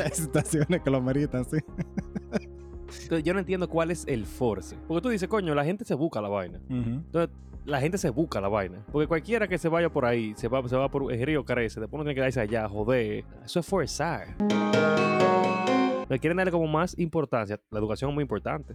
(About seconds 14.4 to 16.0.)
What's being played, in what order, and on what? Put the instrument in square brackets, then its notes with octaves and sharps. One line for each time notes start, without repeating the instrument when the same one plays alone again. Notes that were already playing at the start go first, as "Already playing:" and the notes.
Already playing: [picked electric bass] G#3
[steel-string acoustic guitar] D#3
D#3
F#4
F#3
F#4
C4